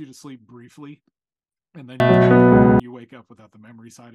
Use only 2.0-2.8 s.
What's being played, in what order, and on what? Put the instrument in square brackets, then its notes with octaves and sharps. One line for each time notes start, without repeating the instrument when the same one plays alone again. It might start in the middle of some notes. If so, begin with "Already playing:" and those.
Already playing: [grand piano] B2 [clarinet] A3
[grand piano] F#3
B3
C#2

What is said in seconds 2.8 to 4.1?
you wake up without the memory side